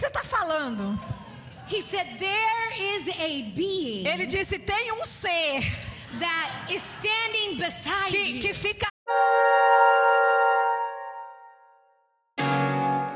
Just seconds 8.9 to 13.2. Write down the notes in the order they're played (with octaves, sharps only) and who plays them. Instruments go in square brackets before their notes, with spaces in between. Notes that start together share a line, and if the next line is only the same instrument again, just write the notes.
[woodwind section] A#4 C5 C#5 G5 A#5
[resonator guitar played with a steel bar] C#3 F#3 A#3 B3 C#4 D4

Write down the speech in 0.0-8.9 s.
você está falando? He said, there is a being Ele disse: Tem um ser that is standing beside que, you. que fica